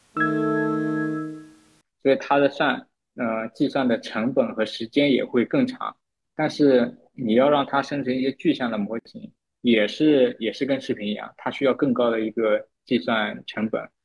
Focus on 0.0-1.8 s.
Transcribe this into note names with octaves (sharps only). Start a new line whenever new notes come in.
D#3 A3 E6 G#6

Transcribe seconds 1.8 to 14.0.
所以它的算呃计算的成本和时间也会更长。但是你要让它生成一些具象的模型，也是也是跟视频一样，它需要更高的一个计算成本，